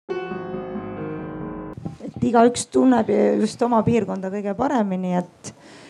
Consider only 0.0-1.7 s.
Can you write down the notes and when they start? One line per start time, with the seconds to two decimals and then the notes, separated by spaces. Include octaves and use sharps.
0.09 F3 F#4
0.31 G#1
0.53 G#1
0.75 G#2
0.97 D#3
1.18 F#1
1.40 F#1